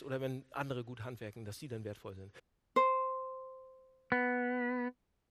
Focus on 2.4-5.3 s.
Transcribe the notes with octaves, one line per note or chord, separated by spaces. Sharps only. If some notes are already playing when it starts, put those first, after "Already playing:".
C5
B3